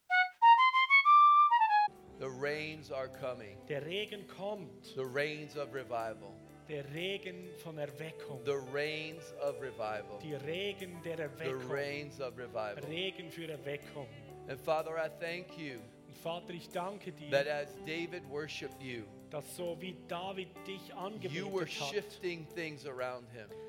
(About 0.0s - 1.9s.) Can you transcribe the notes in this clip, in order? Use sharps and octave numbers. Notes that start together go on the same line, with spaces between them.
F#5
A#5
C6
C6
C#6
D6
A#5
A5
G#5